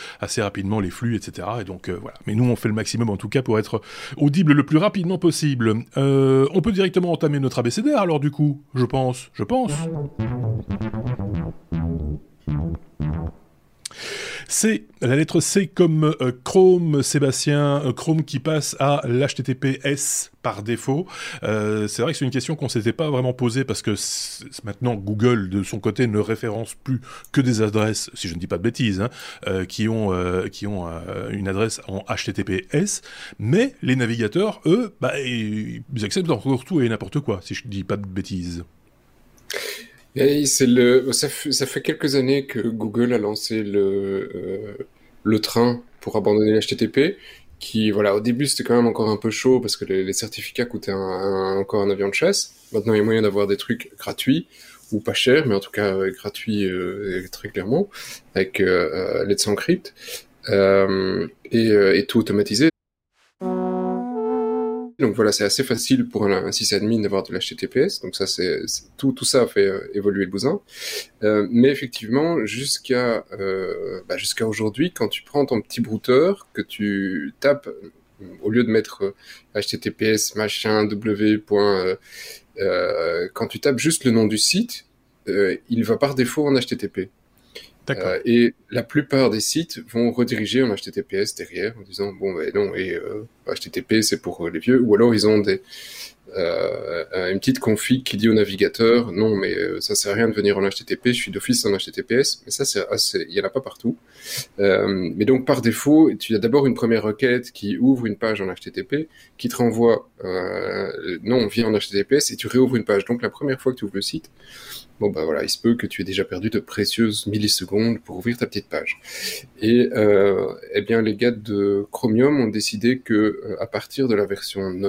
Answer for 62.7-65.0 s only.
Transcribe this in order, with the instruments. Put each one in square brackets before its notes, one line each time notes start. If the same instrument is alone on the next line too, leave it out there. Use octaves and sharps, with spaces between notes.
[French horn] F#3 [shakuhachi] B3
[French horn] A4